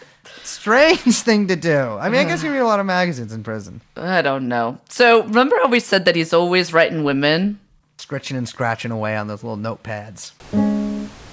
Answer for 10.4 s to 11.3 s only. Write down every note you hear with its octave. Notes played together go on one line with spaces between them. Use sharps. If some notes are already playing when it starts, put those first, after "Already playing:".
G#3 C#4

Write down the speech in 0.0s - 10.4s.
strange thing to do. I mean, I guess you read a lot of magazines in prison. I don't know. So remember how we said that he's always writing women? Scratching and scratching away on those little notepads.